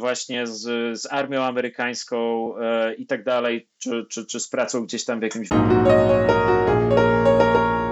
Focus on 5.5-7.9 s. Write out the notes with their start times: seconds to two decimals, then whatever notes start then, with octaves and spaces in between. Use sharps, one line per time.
5.51 A#1 G#2 F#3 A#3 D#4
5.70 F#4
5.85 C#5
5.89 D#5
6.09 C#5
6.29 A#4
6.48 F#4
6.67 A#1 A#2 A#3 G#4
6.91 C#5
6.97 A#4
7.25 C#5
7.40 A#4
7.55 A#4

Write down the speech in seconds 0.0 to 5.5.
właśnie z, z armią amerykańską i tak dalej, czy, czy, czy z pracą gdzieś tam w jakimś